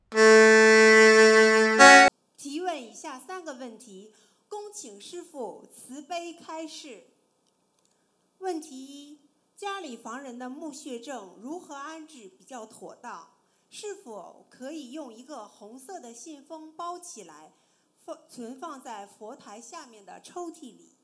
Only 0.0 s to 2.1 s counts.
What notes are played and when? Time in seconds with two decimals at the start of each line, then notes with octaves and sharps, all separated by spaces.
0.15 A3
1.80 C#4 F#4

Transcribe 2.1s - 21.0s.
提问以下三个问题，恭请师傅慈悲开示。问题一：家里房人的墓穴证如何安置比较妥当？是否可以用一个红色的信封包起来，放存放在佛台下面的抽屉里？